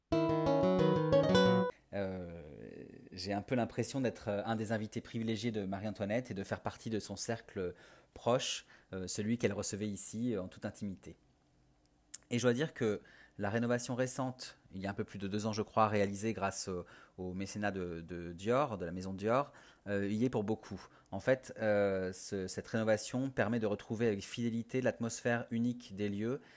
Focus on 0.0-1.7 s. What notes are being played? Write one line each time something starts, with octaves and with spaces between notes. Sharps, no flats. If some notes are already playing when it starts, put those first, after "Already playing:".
D#3 E4
D#3
C#4
F#3
D#3 B4
D#3
C#4 C#5
D#5
F#3
B4
A#2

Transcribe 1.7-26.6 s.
Euh, j'ai un peu l'impression d'être un des invités privilégiés de Marie-Antoinette et de faire partie de son cercle proche, euh, celui qu'elle recevait ici en toute intimité. Et je dois dire que la rénovation récente, il y a un peu plus de deux ans je crois, réalisée grâce au, mécénat de, Dior, de la maison Dior, euh, y est pour beaucoup. En fait, euh, cette rénovation permet de retrouver avec fidélité l'atmosphère unique des lieux